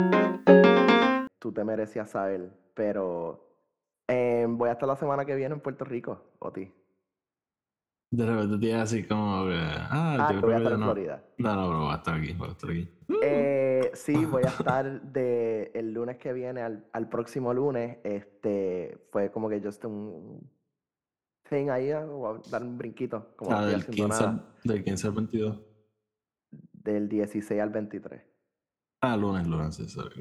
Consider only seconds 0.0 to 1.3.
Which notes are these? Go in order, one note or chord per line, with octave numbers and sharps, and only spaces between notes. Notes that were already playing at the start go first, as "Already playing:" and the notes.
Already playing: F#3 F4
G#3 C4
F#3 C#4 G#4 C#5
A#3
C4
A#3
C4